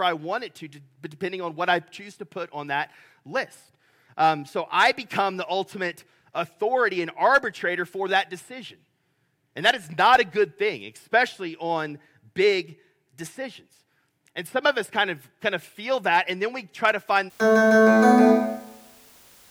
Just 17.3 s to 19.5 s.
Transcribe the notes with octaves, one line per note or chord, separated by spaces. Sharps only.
A3
A3
A3
A2
B3
A2